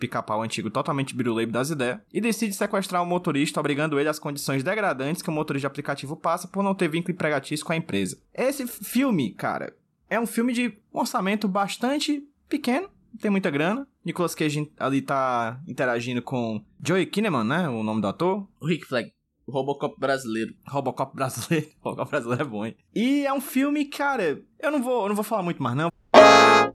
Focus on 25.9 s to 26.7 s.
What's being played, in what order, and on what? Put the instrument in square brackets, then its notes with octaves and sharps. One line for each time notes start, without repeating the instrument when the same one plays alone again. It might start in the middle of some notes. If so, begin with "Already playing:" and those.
[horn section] A#2 A3 G#4 [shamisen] F3 C#4 D#5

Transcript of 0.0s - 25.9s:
pica-pau antigo totalmente biruleibe das ideias, e decide sequestrar o motorista, obrigando ele às condições degradantes que o motorista de aplicativo passa por não ter vínculo empregatício com a empresa. Esse filme, cara, é um filme de um orçamento bastante pequeno, não tem muita grana. Nicolas Cage ali tá interagindo com Joey Kinnaman, né? O nome do ator. O Rick Flag. O Robocop brasileiro. Robocop brasileiro. Robocop brasileiro é bom, hein? E é um filme, cara, eu não vou, eu não vou falar muito mais não,